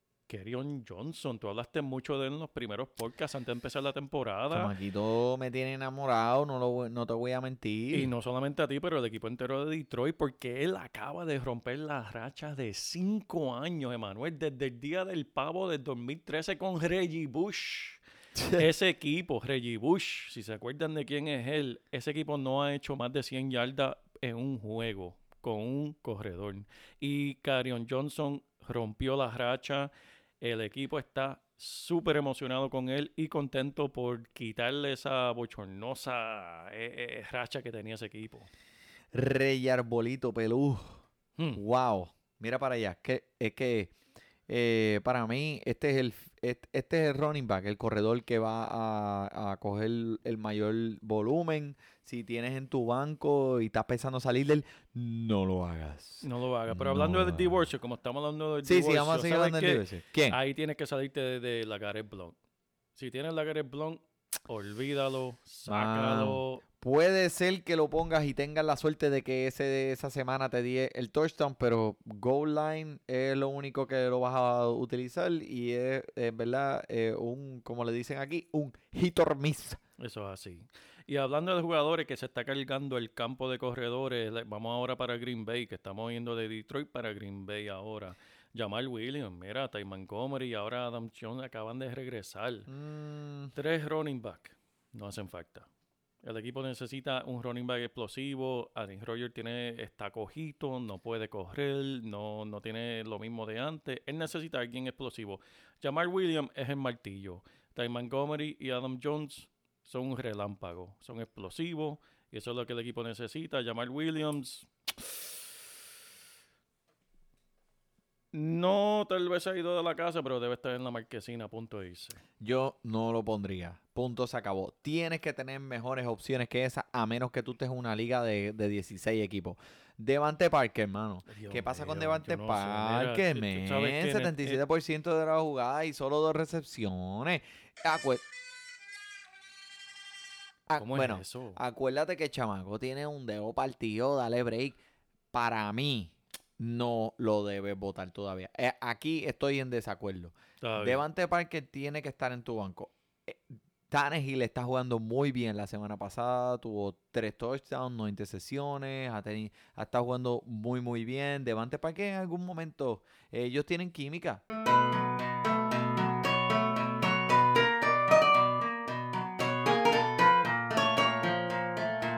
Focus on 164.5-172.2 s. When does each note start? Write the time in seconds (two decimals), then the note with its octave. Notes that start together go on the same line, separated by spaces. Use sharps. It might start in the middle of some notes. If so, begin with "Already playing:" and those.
Already playing: A3
164.66 B2 B4
164.92 F#3
165.19 B2
165.45 A3
165.71 B2
165.97 F#3
166.23 B2 C#5
166.50 A3
166.76 B2
167.02 F#3 C#5
167.29 B2 B4
167.55 A#3 A#4
167.82 B2 D5
168.08 F#3 D#5
168.22 D5
168.34 B2
168.61 A#3
168.88 B2
169.13 F#3
169.39 B2 C#5
169.66 A#3 G#4
169.85 A#4
169.92 B2 A4
170.18 F3 B4
170.45 A#2
170.71 A3
170.77 C#5
170.97 A#2 C#5
171.23 F3
171.50 A#2
171.77 A3
172.02 A#2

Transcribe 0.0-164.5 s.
Kerion Johnson, tú hablaste mucho de él en los primeros podcasts antes de empezar la temporada. Chamaquito me tiene enamorado, no, lo, no te voy a mentir. Y no solamente a ti, pero el equipo entero de Detroit, porque él acaba de romper las rachas de cinco años, Emanuel, desde el día del pavo del 2013 con Reggie Bush. ese equipo, Reggie Bush, si se acuerdan de quién es él, ese equipo no ha hecho más de 100 yardas en un juego con un corredor. Y Carion Johnson rompió la racha. El equipo está súper emocionado con él y contento por quitarle esa bochornosa eh, eh, racha que tenía ese equipo. Rey Arbolito Pelú. Hmm. Wow. Mira para allá. Que, es que eh, para mí este es el este, este es el running back, el corredor que va a, a coger el mayor volumen. Si tienes en tu banco y estás pensando salir del, no lo hagas. No lo haga. Pero No hablando lo del hagas. divorcio, como estamos hablando del Sí, sí, divorcio, vamos a seguir ¿sabes hablando del divorcio. ¿Quién? Ahí tienes que salirte de, de la Gareth Blunt. Si tienes la Gareth Blunt, olvídalo, sácalo. Puede ser que lo pongas y tengas la suerte de que ese, esa semana te die el touchdown, pero goal line es lo único que lo vas a utilizar y es, en verdad, eh, un, como le dicen aquí, un hit or miss. Eso es así. Y hablando de jugadores que se está cargando el campo de corredores, vamos ahora para Green Bay, que estamos yendo de Detroit para Green Bay ahora. Jamal Williams, mira, Ty Montgomery y ahora Adam Jones acaban de regresar. Mm, Tres running back no hacen falta. El equipo necesita un running back explosivo. Aaron Rodgers tiene, está cojito, no puede correr, no, no tiene lo mismo de antes. Él necesita a alguien explosivo. Jamal Williams es el martillo. Ty Montgomery y Adam Jones son un relámpago, son explosivos y eso es lo que el equipo necesita. Jamal Williams no tal vez ha ido de la casa, pero debe estar en la marquesina punto de irse. yo no lo pondría. Punto, se acabó. Tienes que tener mejores opciones que esa, a menos que tú estés en una liga de, de 16 equipos. Devante Parker, hermano. Dios ¿Qué pasa con Devante no Parker, men? sabes que en el- 77% de la jugada y solo dos recepciones. Ah, ¿Cómo es bueno, eso? acuérdate que Chamaco tiene un dedo partido, dale break. Para mí, no lo debes votar todavía. Eh, aquí estoy en desacuerdo. Bien. Devante Parker tiene que estar en tu banco. Eh, Tannehill está jugando muy bien la semana pasada. Tuvo tres touchdowns, no intercesiones. Ha, teni- ha estado jugando muy, muy bien. Devante Parker en algún momento. Ellos tienen química.